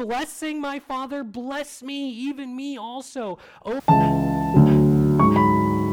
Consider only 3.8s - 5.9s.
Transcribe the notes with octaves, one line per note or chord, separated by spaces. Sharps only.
C#2 C#3 E3 A5
D2 D3 F#3
G#2 F#3 C#6
B5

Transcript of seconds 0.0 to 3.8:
blessing, my father? Bless me, even me also, O